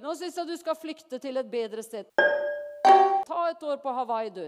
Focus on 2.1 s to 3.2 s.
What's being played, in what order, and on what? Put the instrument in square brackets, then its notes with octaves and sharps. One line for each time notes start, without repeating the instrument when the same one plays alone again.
[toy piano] D5
[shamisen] F#4 G4 G5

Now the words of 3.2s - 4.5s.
Ta et år på Hawaii, du.